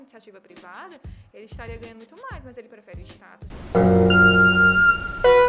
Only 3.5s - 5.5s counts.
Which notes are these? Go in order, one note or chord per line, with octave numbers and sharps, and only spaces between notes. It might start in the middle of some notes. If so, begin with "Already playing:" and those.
A#1 F#2 A#2
F6
F#4 B4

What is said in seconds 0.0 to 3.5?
iniciativa privada, ele estaria ganhando muito mais, mas ele prefere o status